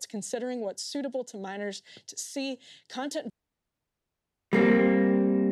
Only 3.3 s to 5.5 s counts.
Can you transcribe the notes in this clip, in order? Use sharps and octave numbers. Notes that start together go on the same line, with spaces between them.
G3 A#3 C4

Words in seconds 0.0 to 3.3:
considering what's suitable to minors to see, content